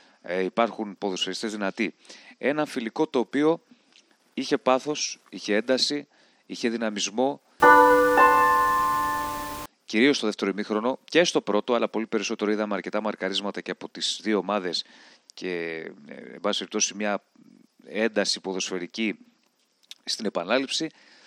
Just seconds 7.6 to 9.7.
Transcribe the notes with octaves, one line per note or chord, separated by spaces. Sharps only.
D4 B4 B5
A5 C6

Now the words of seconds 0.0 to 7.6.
ε, υπάρχουν ποδοσφαιριστές δυνατοί. Ένα φιλικό το οποίο είχε πάθος, είχε ένταση, είχε δυναμισμό,